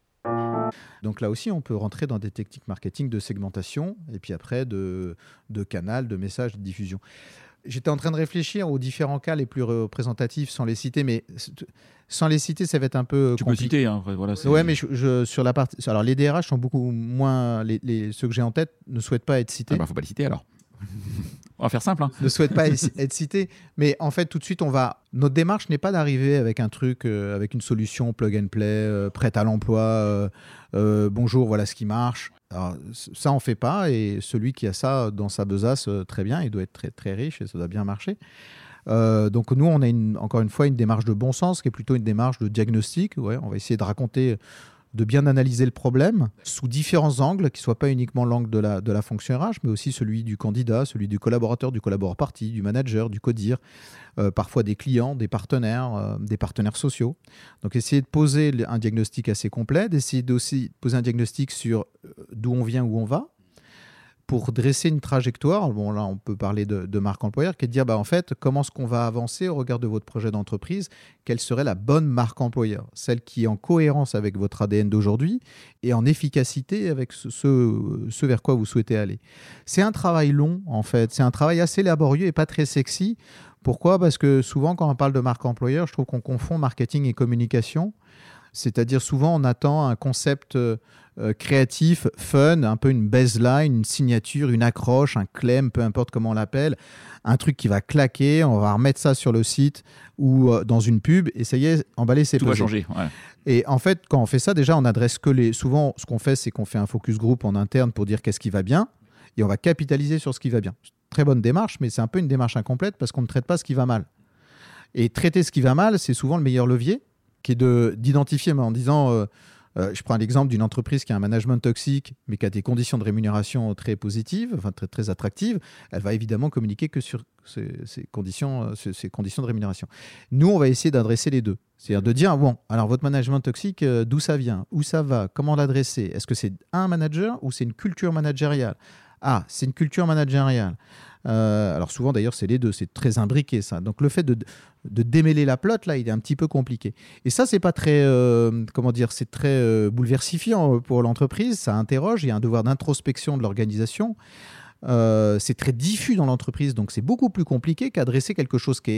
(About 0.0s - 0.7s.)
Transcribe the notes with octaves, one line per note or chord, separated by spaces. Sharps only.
A#2
A3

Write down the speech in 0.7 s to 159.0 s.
Donc là aussi, on peut rentrer dans des techniques marketing de segmentation et puis après de, de canal, de messages, de diffusion. J'étais en train de réfléchir aux différents cas les plus représentatifs sans les citer, mais sans les citer, ça va être un peu Tu peux citer, hein, voilà. Ouais, mais je, je- sur la partie. Alors, les DRH sont beaucoup moins. Les, les- ceux que j'ai en tête ne souhaitent pas être cités. Ah bah, faut pas les citer alors. on va faire simple. Hein. ne souhaitent pas être cités. Mais en fait, tout de suite, on va. Notre démarche n'est pas d'arriver avec un truc, euh, avec une solution plug and play, euh, prête à l'emploi. euh, bonjour, voilà ce qui marche. Alors, ça, on fait pas. Et celui qui a ça dans sa besace, très bien, il doit être très, très riche et ça doit bien marcher. Donc nous, on a encore une fois une démarche de bon sens qui est plutôt une démarche de diagnostic. Ouais, on va essayer de raconter, de bien analyser le problème sous différents angles, qui ne soient pas uniquement l'angle de la, de la fonction RH, mais aussi celui du candidat, celui du collaborateur, du collaborateur parti, du manager, du codir, euh, parfois des clients, des partenaires, euh, des partenaires sociaux. Donc essayer de poser un diagnostic assez complet, d'essayer aussi de poser un diagnostic sur euh, d'où on vient, où on va, pour dresser une trajectoire, bon là on peut parler de, marque employeur, qui est de dire bah, en fait comment est-ce qu'on va avancer au regard de votre projet d'entreprise, quelle serait la bonne marque employeur, celle qui est en cohérence avec votre ADN d'aujourd'hui et en efficacité avec ce, ce, ce vers quoi vous souhaitez aller. C'est un travail long en fait, c'est un travail assez laborieux et pas très sexy. Pourquoi? Parce que souvent quand on parle de marque employeur, je trouve qu'on confond marketing et communication. C'est-à-dire souvent on attend un concept euh, euh, créatif, fun, un peu une baseline, une signature, une accroche, un claim, peu importe comment on l'appelle, un truc qui va claquer, on va remettre ça sur le site ou euh, dans une pub et ça y est, emballer c'est Tout va changer. Et en fait, quand on fait ça, déjà on adresse que les. Souvent, ce qu'on fait, c'est qu'on fait un focus group en interne pour dire qu'est-ce qui va bien et on va capitaliser sur ce qui va bien. Très bonne démarche, mais c'est un peu une démarche incomplète parce qu'on ne traite pas ce qui va mal. Et traiter ce qui va mal, c'est souvent le meilleur levier, qui est d'identifier en disant, euh, euh, je prends l'exemple d'une entreprise qui a un management toxique, mais qui a des conditions de rémunération très positives, enfin très, très attractives, elle va évidemment communiquer que sur ces, conditions, euh, ces, conditions de rémunération. Nous, on va essayer d'adresser les deux. C'est-à-dire de dire, bon, alors votre management toxique, d'où ça vient? Où ça va? Comment l'adresser? Est-ce que c'est un manager ou c'est une culture managériale? Ah, c'est une culture managériale. Euh, alors souvent d'ailleurs c'est les deux, c'est très imbriqué ça. Donc le fait de, démêler la plotte là, il est un petit peu compliqué. Et ça c'est pas très, euh, comment dire, c'est très euh, bouleversifiant pour l'entreprise. Ça interroge, il y a un devoir d'introspection de l'organisation. c'est très diffus dans l'entreprise, donc c'est beaucoup plus compliqué qu'adresser quelque chose qui est